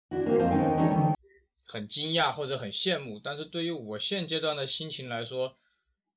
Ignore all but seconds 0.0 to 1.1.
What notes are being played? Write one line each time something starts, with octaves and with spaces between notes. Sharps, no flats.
D4 E4 F#4
A#3 C4 G4
F2 G#3 C5 F5 G#5 A#5
D#2 B3 C#4 D#4 G5
E3 G3 C#4 D#4 A4 C#5
D2 G5